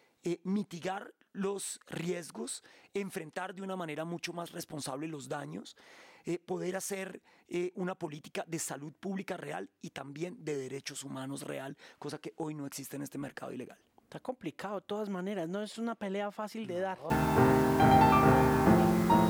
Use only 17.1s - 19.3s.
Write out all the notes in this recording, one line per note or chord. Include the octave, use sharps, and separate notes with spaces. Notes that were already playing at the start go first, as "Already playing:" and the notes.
Already playing: D2 C3 D#3 A5
D2 C3 D#3
D2 C3 D#3 G5
G5
A5
D6
D2 C3 D#3
A#1 A2 F3
A2 F3 A#5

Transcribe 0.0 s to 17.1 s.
eh, mitigar los riesgos, enfrentar de una manera mucho más responsable los daños, eh, poder hacer una política de salud pública real y también de derechos humanos real, cosa que hoy no existe en este mercado ilegal. Está complicado de todas maneras, no es una pelea fácil de dar.